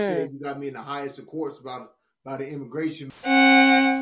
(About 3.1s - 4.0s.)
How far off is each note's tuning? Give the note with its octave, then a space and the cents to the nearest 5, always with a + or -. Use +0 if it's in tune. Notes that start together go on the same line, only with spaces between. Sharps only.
C4 +45 F#5 +0